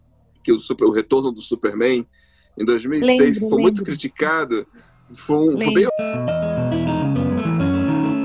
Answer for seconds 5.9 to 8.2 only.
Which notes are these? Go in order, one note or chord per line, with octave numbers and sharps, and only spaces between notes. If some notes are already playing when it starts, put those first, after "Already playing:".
Already playing: D#5
A3
B2
E2 D#5
G#3
B2
E2 E4
G#3 D#4
C#3
F#2 B3
G#3
A3
E3
F#2 C#4
A3
D#3
A3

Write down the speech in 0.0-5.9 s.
Que o, super, o Retorno do Superman, em 2006, Lembro, foi muito lembro. criticado. Foi, foi bem Lembro.